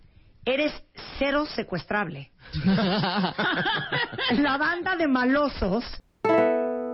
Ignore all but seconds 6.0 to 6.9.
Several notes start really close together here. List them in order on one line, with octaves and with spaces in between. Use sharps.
A4 E4 E5 B3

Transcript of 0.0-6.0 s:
Eres cero secuestrable. La banda de malosos